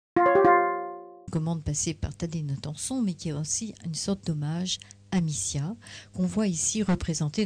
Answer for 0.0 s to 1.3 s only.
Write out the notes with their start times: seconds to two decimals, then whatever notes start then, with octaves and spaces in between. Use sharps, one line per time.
0.17 F4
0.26 C#5
0.35 G4
0.45 F4